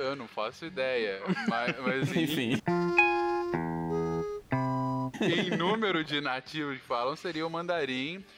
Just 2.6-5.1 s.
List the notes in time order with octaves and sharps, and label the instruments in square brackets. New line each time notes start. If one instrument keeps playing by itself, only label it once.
[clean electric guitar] F3 [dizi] F4
[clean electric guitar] G#5
E2
[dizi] G#4
[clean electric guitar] C3 [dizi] B5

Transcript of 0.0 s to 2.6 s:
Eu não faço ideia. Mas, mas Enfim.